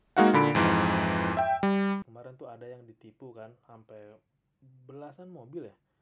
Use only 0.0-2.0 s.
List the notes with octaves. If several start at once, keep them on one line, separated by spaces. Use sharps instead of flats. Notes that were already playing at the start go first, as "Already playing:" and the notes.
G#3 A#3 D#4 F#4 F5 F#5
A#2 D3 B5 D7
F2 G#2 E3
E5 G5
G3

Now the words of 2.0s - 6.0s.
kemarin tuh ada yang ditipu kan sampai belasan mobil ya.